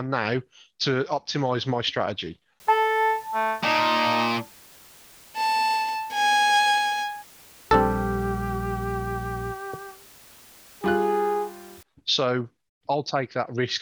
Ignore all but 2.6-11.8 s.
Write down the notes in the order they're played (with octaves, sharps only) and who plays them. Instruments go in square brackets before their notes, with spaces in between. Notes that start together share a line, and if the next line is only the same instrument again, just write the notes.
[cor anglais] A4 [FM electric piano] A5
[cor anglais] A3
[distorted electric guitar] A#2 [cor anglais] D#4
[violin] A5
G#5
[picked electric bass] A#1 G3 [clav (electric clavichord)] C4 D4 A4 [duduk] G4
[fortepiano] G3 F4 F#6 [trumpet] G#4